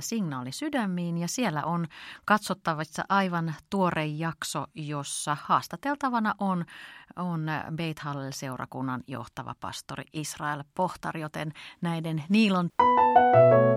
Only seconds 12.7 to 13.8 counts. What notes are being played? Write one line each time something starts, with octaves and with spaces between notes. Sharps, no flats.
B3 B5
B3 A5
B3 F#5
B2 E5
A3 C#5